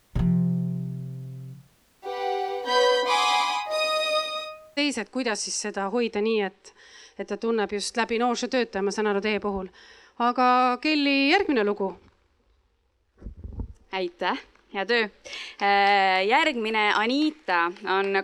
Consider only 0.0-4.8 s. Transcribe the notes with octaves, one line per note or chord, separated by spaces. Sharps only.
C3 F3
G4 B4 F#5
B3 B4 C#5 B5 G6
F#5 G#5 B5 C6 D6 D#6
D#5 D#6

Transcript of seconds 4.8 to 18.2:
teise, et kuidas siis seda hoida nii, et, et ta tunneb just läbi noorsootöötaja, ma saan aru teie puhul aga Kelly, järgmine lugu. aitäh, hea töö. Äh, järgmine Anita on